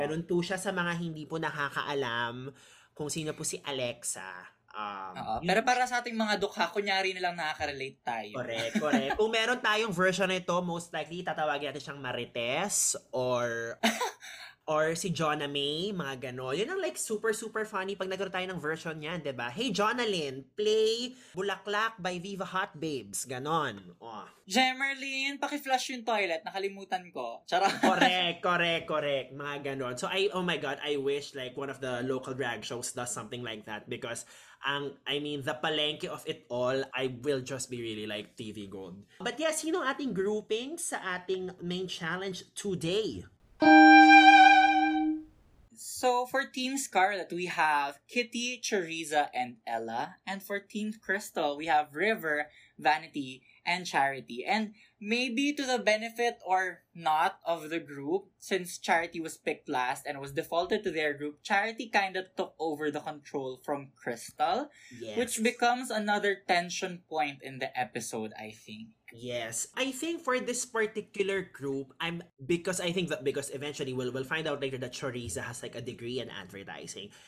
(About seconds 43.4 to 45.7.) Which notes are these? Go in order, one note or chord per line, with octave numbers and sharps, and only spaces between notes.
D#4 G5